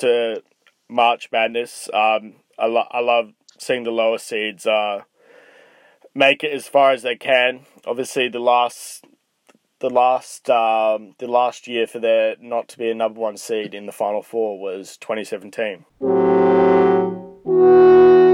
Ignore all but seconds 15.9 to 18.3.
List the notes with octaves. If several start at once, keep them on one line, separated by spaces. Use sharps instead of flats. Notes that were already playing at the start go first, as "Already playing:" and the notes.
A2 F#3 C4 G4
E3 B3 F#4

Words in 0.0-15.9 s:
to March Madness. Um, I, lo- I love seeing the lower seeds uh, make it as far as they can. Obviously, the last the last um, the last year for there not to be a number one seed in the final four was 2017,